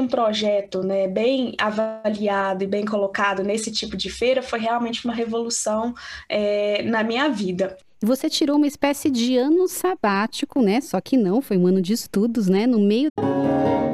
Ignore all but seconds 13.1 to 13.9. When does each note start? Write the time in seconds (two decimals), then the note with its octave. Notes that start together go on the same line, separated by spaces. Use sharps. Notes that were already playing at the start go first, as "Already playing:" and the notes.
13.18 G#4
13.22 C#3 F#4
13.44 D#2
13.65 C#3 A#3